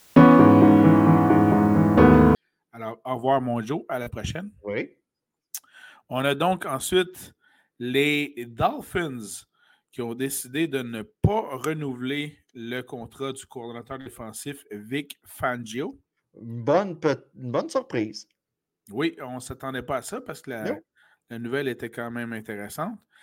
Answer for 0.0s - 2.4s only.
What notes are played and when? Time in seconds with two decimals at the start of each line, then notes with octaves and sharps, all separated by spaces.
0.16 E3 B3 C#4
0.39 G#2
0.62 G#2
0.84 E3
1.07 E3
1.30 G#2
1.52 G#2
1.75 E3
1.97 D#2 A3 B3